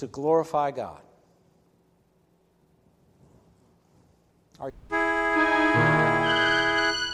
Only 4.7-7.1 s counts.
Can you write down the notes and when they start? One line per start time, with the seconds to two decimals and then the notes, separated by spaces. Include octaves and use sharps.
4.92 E4 G#4
5.35 D#4 G#5
5.74 A#2 D#3
6.23 F#6 G6
6.75 F#6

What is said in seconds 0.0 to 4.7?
to glorify God. Are